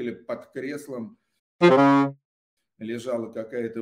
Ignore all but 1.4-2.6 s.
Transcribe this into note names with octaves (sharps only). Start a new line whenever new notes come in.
F3
C3
C#3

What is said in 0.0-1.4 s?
или под креслом